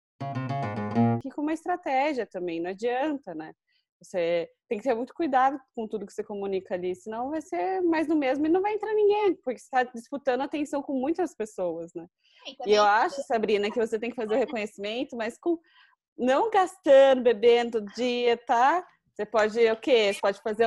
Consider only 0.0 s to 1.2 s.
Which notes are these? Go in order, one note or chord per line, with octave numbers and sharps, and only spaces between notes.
C#3
C3
C#3
G#2 G#3
G#2 G#3
G#3
A#2 A#3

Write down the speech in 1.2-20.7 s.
que ir com uma estratégia também, não adianta, né? Você tem que ter muito cuidado com tudo que você comunica ali, senão vai ser mais do mesmo e não vai entrar ninguém, porque você está disputando atenção com muitas pessoas, né? E eu acho, Sabrina, que você tem que fazer o reconhecimento, mas com não gastando, bebendo todo dia, tá? Você pode o quê? Você pode fazer